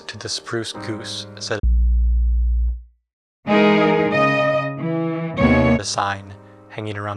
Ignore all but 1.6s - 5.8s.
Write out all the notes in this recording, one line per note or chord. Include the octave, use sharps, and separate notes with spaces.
A#1
E3 G#3 D#4 G#4 A#4
C#3 D#5
E3
D#2 C3 B3 C#5